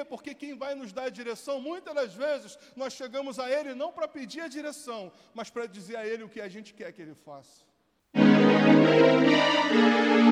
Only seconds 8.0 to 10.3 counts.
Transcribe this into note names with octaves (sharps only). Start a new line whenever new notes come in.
D#3 G#3 B3 C#4 D#4
C4 E4 A#4
D4 D#4 D5 A#5 B5
A#3 D4 G#4 A4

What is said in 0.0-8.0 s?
Porque quem vai nos dar a direção, muitas das vezes, nós chegamos a Ele não para pedir a direção, mas para dizer a Ele o que a gente quer que Ele faça.